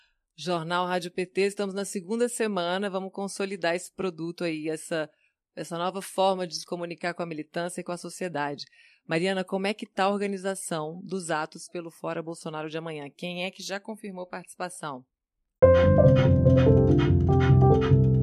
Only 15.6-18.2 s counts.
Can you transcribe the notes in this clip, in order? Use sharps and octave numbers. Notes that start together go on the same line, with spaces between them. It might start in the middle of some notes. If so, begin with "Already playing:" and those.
F2 C5
G1
D5
C3 C5
F2
C3 C5
C5
C2 A4
G4
D3 F4
F2
C3 G4
C2
G4
C3 A4
C2